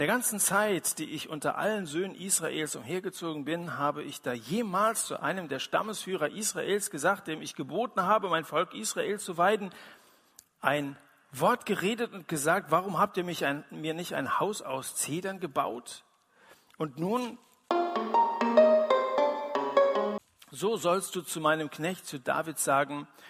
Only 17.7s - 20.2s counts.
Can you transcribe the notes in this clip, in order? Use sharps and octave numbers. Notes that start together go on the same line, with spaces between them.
F4
A3
A#5
A#3
D#5
C5
D4
C#3
C#5
G#3